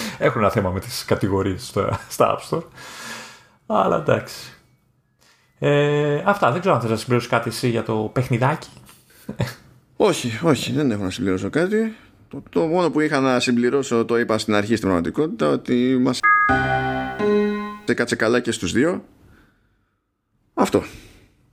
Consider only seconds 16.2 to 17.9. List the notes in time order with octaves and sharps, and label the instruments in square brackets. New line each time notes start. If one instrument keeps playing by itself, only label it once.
[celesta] D#6 G#6 C7
[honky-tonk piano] C2 G5 [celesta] F#6
[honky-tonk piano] G#3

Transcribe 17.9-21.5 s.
έκατσε καλά και στους δύο. Αυτό.